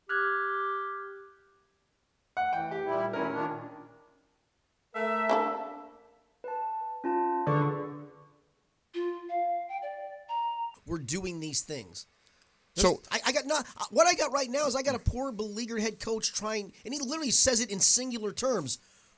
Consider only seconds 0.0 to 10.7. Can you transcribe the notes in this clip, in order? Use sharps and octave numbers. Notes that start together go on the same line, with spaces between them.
G4 F6 F#6 G#6
F#5
E3 G5
G4
A#2 G3 E4
E2 A#2 C#4 E4 A#4
A#2 D#3 D4
A3 A#4 E5
A#3 D4 A4
B4 A5
C#4 F4 A5
D3 G#4 B4 C#6
F4
F5
G5
D5
A#5